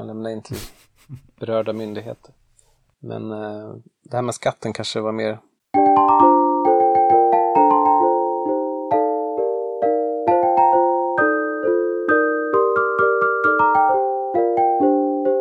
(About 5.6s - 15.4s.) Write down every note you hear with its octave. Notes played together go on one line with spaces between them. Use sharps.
D4 G4 D5 G5
G5
A5 C6
A#5 D6
D4 F4 C5 A#5 D6
F4 A4 C5 G5
G5
G5
F4 A#4 D5 G5
F5 A5
D4 A4 C5 G5 A#5
A5 C6
G5 A#5
F4 A4 C5
D#4 G4 C5
D#4 A4 D5 F5 A5
G4 A#4 D5
D#4 A#4 D5 F5
F4 C5 F5 A5
G5
G5 A#5
F4 C5
D#4 A4 D5 D#6 G6
F4 A4 C5
D#4 A#4 D5 D#6 G6
G4 A#4 D5 C6 D#6
D6 F6
G4 A#4 D5 D6 F6
D6 F6
D#4 A4 D5 D6 F6
A#5 D6
G5
G4 C5
F4 A#4 D5 F5
G5
D4 G4 C5
G4 C5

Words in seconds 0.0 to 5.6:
de lämnade in till berörda myndigheter. Men eh, det här med skatten kanske var mer